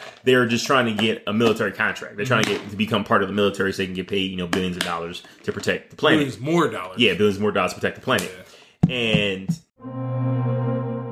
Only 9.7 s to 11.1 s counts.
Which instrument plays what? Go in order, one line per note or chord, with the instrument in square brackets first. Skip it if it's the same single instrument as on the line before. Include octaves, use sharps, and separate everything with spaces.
[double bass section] B2 A#3 C4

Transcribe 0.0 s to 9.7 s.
they're just trying to get a military contract. They're trying to get to become part of the military so they can get paid, you know, billions of dollars to protect the planet. Billions more dollars. Yeah, billions more dollars to protect the planet. And